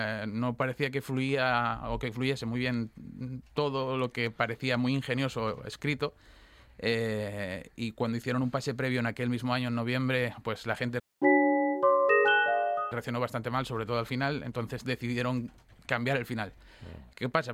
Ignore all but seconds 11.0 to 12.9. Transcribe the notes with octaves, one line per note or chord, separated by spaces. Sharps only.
D4 F#4 C#5 G#5 B6
C#5 C6 D6
G#4 A#4 D#6 A#6 E7
G#5 F#6 E7 G7
D5 F5
D#6